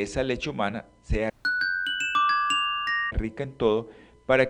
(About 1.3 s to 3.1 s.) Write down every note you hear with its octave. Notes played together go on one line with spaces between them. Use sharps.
F#6
G6
F#7
E7
D6
G#6
F7
A#6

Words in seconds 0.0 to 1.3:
esa leche humana sea